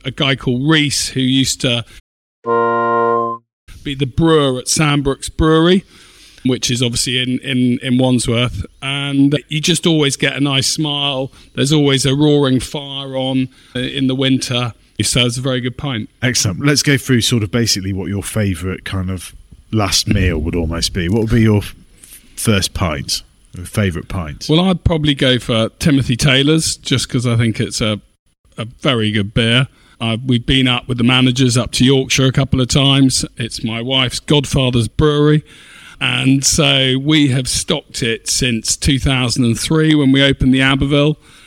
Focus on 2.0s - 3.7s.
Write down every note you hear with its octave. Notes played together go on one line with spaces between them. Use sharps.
A#2 A#4 C6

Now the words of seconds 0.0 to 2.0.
A guy called Reese who used to